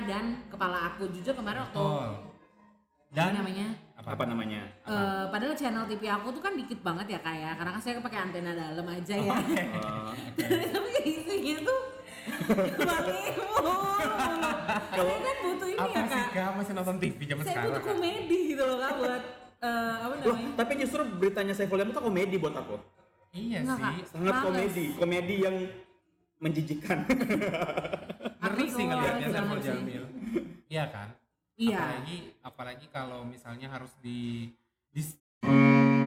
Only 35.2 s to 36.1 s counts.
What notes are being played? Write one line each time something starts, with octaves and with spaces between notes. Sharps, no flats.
C#3 A#3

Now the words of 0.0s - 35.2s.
dan kepala aku. Jujur kemarin waktu Betul. apa Dan namanya? Apa namanya? Eh, padahal channel TV aku tuh kan dikit banget ya kayak karena kan saya pakai antena dalam aja ya. Eh, tapi isinya tuh balik mulu. Saya kan butuh ini apa ya sih kak. kak masih nonton TV zaman Saya sekarang? butuh Kak? komedi gitu loh kak buat eh, apa Loh, namanya? tapi justru beritanya Saiful Jamil itu komedi buat aku. Iya Enggak, sih. Kak. Sangat Males. komedi, komedi yang menjijikan. Ngeri sih ngelihatnya banget Saiful. Jamil. Iya kan? Iya. Apalagi apalagi kalau misalnya harus di, dis-